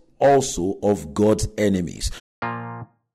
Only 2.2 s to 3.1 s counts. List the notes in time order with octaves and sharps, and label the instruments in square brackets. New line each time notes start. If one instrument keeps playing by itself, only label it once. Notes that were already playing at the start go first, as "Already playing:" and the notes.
[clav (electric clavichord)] A#2 F3 A#3 F4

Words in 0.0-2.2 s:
also of God's enemies.